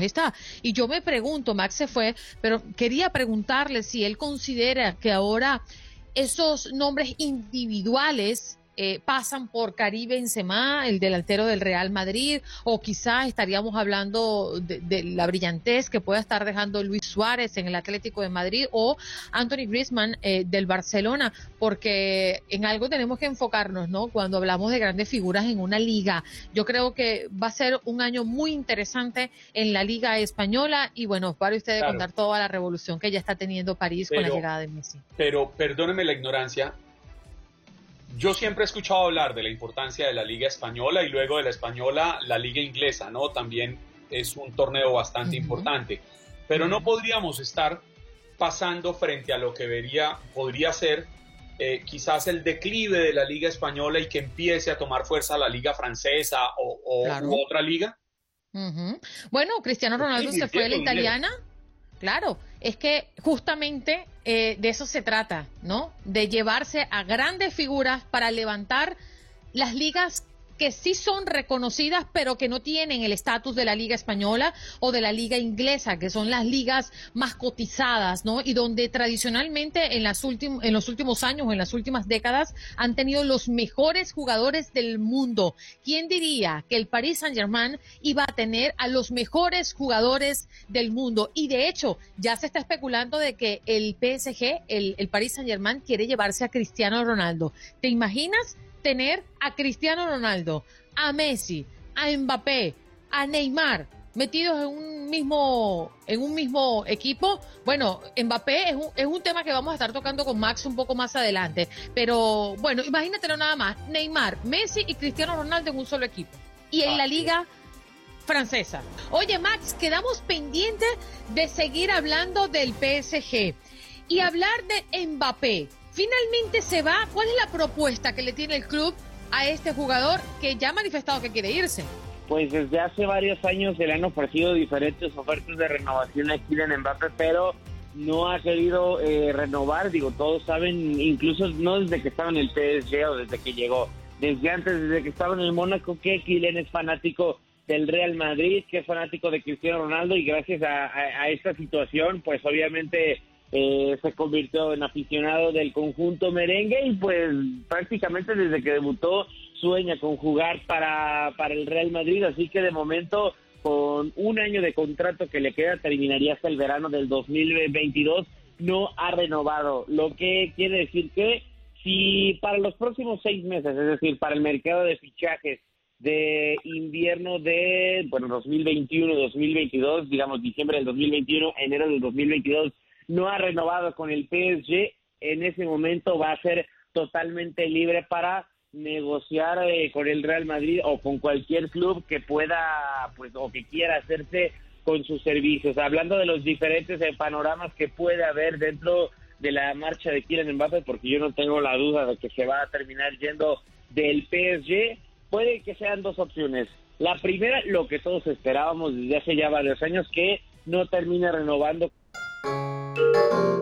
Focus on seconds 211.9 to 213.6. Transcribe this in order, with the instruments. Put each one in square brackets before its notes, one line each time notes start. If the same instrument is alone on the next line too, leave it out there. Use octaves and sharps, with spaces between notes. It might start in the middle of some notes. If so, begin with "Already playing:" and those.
[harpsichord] F5
C#3 E4
[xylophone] G#4 A#4 E7
[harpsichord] F#3 E4 G#4 [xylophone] D5
[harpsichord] C2 F3 A#3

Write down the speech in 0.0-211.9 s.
está. Y yo me pregunto, Max se fue, pero quería preguntarle si él considera que ahora esos nombres individuales eh, pasan por Caribe Benzema, el delantero del Real Madrid, o quizás estaríamos hablando de, la brillantez que pueda estar dejando Luis Suárez en el Atlético de Madrid o Anthony Griezmann eh, del Barcelona, porque en algo tenemos que enfocarnos, ¿no? Cuando hablamos de grandes figuras en una liga. Yo creo que va a ser un año muy interesante en la liga española y bueno, para usted contar toda la revolución que ya está teniendo París con la llegada de Messi. Pero perdóneme la ignorancia, yo siempre he escuchado hablar de la importancia de la liga española y luego de la española la liga inglesa, ¿no? También es un torneo bastante importante, pero no podríamos estar pasando frente a lo que vería, podría ser eh, quizás el declive de la liga española y que empiece a tomar fuerza la liga francesa o, otra liga. Bueno, Cristiano Ronaldo se fue a la italiana. Claro, es que justamente eh, de eso se trata, ¿no? De llevarse a grandes figuras para levantar las ligas que sí son reconocidas, pero que no tienen el estatus de la Liga Española o de la Liga Inglesa, que son las ligas más cotizadas, ¿no? Y donde tradicionalmente en, las en los últimos años, en las últimas décadas, han tenido los mejores jugadores del mundo. ¿Quién diría que el Paris Saint-Germain iba a tener a los mejores jugadores del mundo? Y de hecho, ya se está especulando de que el PSG, el, el Paris Saint-Germain, quiere llevarse a Cristiano Ronaldo. ¿Te imaginas? Tener a Cristiano Ronaldo, a Messi, a Mbappé, a Neymar metidos en un mismo en un mismo equipo. Bueno, Mbappé es un, es un tema que vamos a estar tocando con Max un poco más adelante, pero bueno, imagínatelo nada más, Neymar, Messi y Cristiano Ronaldo en un solo equipo y en la liga francesa. Oye, Max, quedamos pendientes de seguir hablando del PSG y hablar de Mbappé. Finalmente se va. ¿Cuál es la propuesta que le tiene el club a este jugador que ya ha manifestado que quiere irse? Pues desde hace varios años se le han ofrecido diferentes ofertas de renovación aquí en Mbappé, pero no ha querido eh, renovar. Digo, todos saben, incluso no desde que estaba en el PSG o desde que llegó, desde antes, desde que estaba en el Mónaco, que Kylian es fanático del Real Madrid, que es fanático de Cristiano Ronaldo y gracias a esta situación, pues obviamente eh, se convirtió en aficionado del conjunto merengue y pues prácticamente desde que debutó sueña con jugar para, para el Real Madrid, así que de momento con un año de contrato que le queda terminaría hasta el verano del 2022, no ha renovado, lo que quiere decir que si para los próximos seis meses, es decir, para el mercado de fichajes de invierno de, bueno, 2021-2022, digamos diciembre del 2021, enero del 2022, no ha renovado con el PSG, en ese momento va a ser totalmente libre para negociar eh, con el Real Madrid o con cualquier club que pueda, pues, o que quiera hacerse con sus servicios. Hablando de los diferentes eh, panoramas que puede haber dentro de la marcha de Kylian Mbappé, porque yo no tengo la duda de que se va a terminar yendo del PSG, puede que sean dos opciones. La primera, lo que todos esperábamos desde hace ya varios años, que no termine renovando